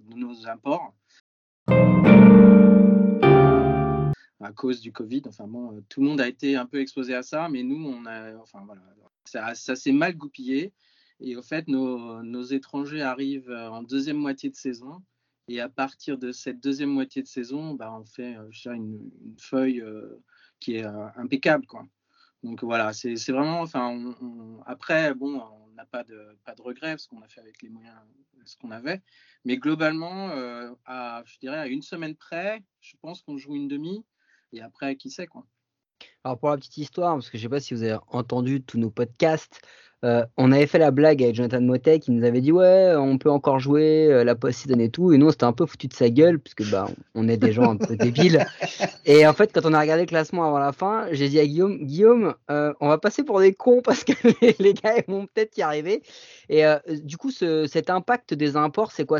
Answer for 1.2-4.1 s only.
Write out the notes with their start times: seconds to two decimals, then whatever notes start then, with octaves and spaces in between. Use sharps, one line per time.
1.68 B1 E2 C5
2.04 G3 A3 D4 F#4 A#4 D5
3.23 D2 C#3 F4 G4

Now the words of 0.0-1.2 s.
nos imports